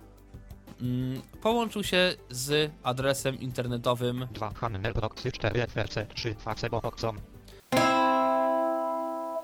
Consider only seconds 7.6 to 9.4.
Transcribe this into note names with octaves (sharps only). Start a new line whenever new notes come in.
C4 E4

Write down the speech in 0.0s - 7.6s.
mm, połączył się z adresem internetowym 2 Hannel Proxy 4 FRC 3 Facebook.com.